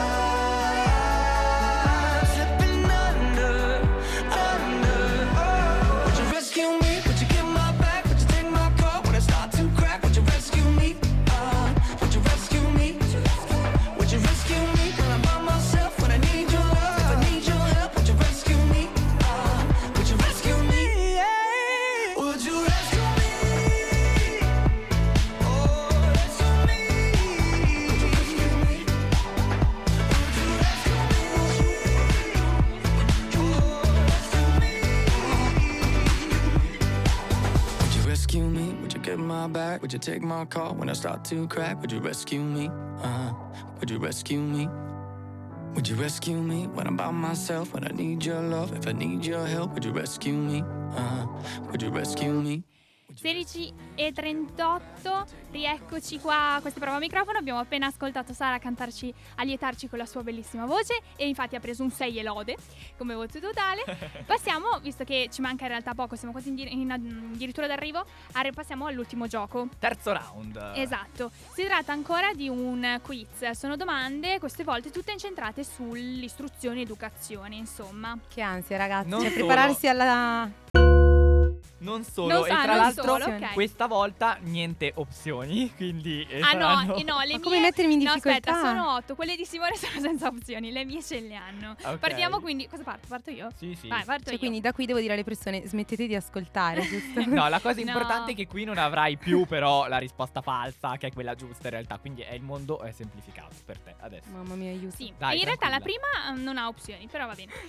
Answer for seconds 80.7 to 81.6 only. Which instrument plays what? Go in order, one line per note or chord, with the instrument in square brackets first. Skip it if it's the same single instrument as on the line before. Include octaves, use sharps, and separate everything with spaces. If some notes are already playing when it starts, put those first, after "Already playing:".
[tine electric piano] D2 F4 B4 F#6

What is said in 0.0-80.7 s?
My call when I start to crack? Would you rescue me? Uh, would you rescue me? Would you rescue me when I'm by myself? When I need your love? If I need your help, would you rescue me? Uh, would you rescue me? 16 e 38, rieccoci qua a questa prova microfono. Abbiamo appena ascoltato Sara cantarci, allietarci con la sua bellissima voce e infatti ha preso un 6 e lode come voto totale. Passiamo, visto che ci manca in realtà poco, siamo quasi in, dir- in addirittura d'arrivo, arri- passiamo all'ultimo gioco. Terzo round. Esatto, si tratta ancora di un quiz, sono domande queste volte tutte incentrate sull'istruzione e educazione, insomma. Che ansia ragazzi, Non cioè solo. prepararsi alla...